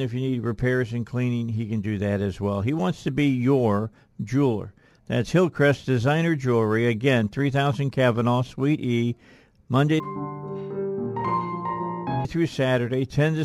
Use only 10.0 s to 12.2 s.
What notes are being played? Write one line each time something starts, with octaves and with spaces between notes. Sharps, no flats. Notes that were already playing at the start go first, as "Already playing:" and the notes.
Already playing: D3 G3 C6
D3
G3
G3
A#2
A#5
F3 C6
F3
A#5
F3
C3 G#5